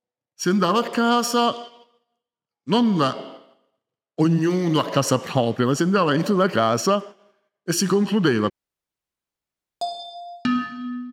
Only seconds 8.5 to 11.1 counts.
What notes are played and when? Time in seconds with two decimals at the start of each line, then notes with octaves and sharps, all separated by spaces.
9.81 F5
10.45 B3